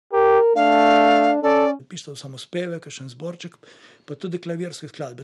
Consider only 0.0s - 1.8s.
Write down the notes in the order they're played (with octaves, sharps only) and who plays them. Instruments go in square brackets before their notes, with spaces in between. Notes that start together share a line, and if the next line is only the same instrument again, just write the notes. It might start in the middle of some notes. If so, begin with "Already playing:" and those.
[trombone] G4 [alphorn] A#4
[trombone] A3 [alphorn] D4 [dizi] F5
[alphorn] C#4 [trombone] A4 [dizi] D5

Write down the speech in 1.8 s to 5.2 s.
je pisal samo speve, kakšen zborček, pa tudi klavirske skladbe.